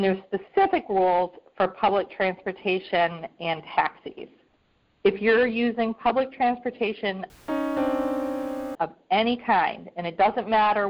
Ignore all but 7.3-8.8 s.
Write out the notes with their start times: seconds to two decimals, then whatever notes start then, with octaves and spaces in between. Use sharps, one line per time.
7.48 C#4 D#4
7.77 C4 D4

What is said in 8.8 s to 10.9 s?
of any kind, and it doesn't matter